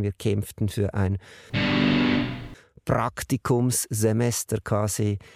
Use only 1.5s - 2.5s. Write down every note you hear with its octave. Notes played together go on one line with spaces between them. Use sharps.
G2 B2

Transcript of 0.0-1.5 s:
Wir kämpften für ein